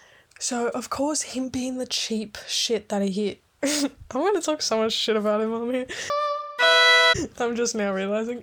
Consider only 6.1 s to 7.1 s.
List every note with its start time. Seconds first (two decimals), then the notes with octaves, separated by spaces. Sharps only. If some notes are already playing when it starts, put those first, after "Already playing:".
Already playing: D5
6.60 B4 E5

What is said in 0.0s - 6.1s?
So, of course, him being the cheap shit that he. I'm to talk so much shit about him on here.